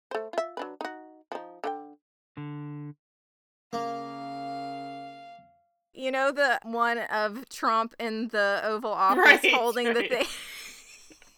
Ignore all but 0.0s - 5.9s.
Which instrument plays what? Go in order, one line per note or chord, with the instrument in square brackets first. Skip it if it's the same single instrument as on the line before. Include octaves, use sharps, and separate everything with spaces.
[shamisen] A3 C5
F4 E5
F#3 D4 B4
D#4 F#4
F3 D#4
D3 F#4 G5
[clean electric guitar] D3
[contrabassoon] C#3 [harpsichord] A#3 [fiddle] F5